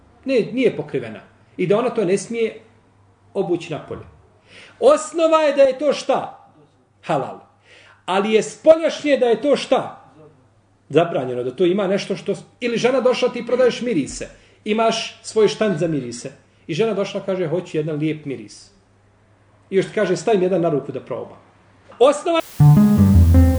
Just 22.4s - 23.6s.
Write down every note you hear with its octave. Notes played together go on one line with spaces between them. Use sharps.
D3
G#3
G2
E2
C4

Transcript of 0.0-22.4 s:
ne, nije pokrivena. I da ona to ne smije obući na polje. Osnova je da je to šta? Halal. Ali je spoljašnje da je to šta? Zabranjeno. Da to ima nešto što... Ili žena došla ti prodaješ mirise. Imaš svoj štand za mirise. I žena došla kaže hoću jedan lijep miris. I još ti kaže stavim jedan na ruku da probam. Osnova